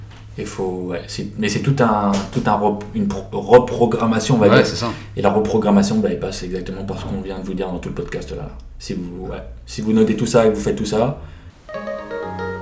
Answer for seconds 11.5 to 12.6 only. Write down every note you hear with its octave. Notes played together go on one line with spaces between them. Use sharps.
D#5
G#3 C#5
D#5
D#4 C#5
A#4
F#2 G#4
A#4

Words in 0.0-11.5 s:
Il faut, ouais, mais c'est tout un, tout un rep- une pro- reprogrammation, on va Ouais, dire. c'est ça. Et la reprogrammation, bah, elle passe exactement par ce qu'on vient de vous dire dans tout le podcast là. Si vous, ouais, si vous notez tout ça et que vous faites tout ça,